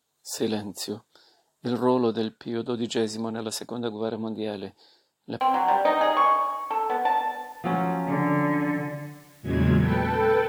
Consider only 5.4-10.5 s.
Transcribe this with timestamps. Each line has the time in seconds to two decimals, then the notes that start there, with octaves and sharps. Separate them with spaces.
5.41 C4
5.54 F#3
5.68 G3
5.85 D#4
6.01 G#4
6.17 C#6
6.71 A4
6.90 B3
7.05 A5
7.64 F3 F#3 C#4
8.07 D3
9.42 E2 A#2 C#3 F#3 G#3 G#6
9.79 A4 B4 G5 A5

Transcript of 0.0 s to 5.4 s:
silenzio. Il ruolo del Pio XII nella Seconda Guerra Mondiale. Le